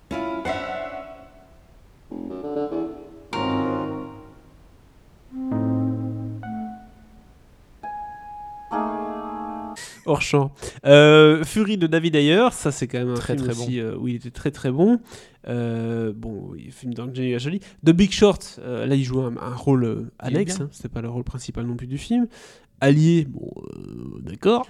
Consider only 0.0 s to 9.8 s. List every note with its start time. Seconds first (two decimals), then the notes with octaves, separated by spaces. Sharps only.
0.11 C#4 E4 F4
0.45 C#4 D4 C5 E5 F#5
2.10 F1
2.29 F#2
2.43 D3
2.56 D3
2.70 E2
3.33 G1 G#2 D#3 C4 C#4 F4 F#4 A#4
5.31 C4
5.51 A2 D#4
6.43 A3 F#5
7.83 G#5
8.71 A3 A#3 D#4 G#4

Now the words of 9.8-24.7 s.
hors champ. Fury de David Ayer, ça c'est quand même un Très, film très aussi euh, où il était très très bon. Euh, bon, il film d'Angelina Jolie. The Big Short, euh, là il joue un, un rôle euh, annexe, hein, c'était pas le rôle principal non plus du film. Allié, bon, d'accord.